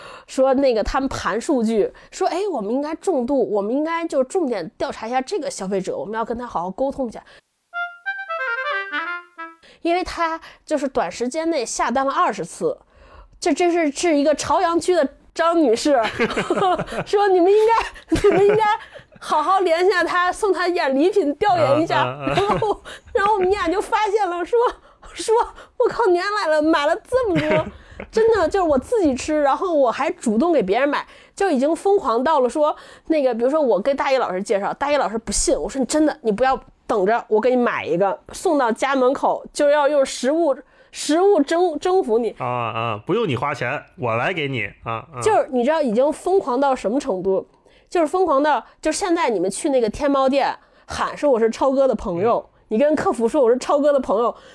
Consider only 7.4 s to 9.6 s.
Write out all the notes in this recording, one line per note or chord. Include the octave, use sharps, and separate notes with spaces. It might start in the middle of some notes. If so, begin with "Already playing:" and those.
F5
G5
G5
E5
C5
A#4
C5
D5
G4
D4
E4
F4
E4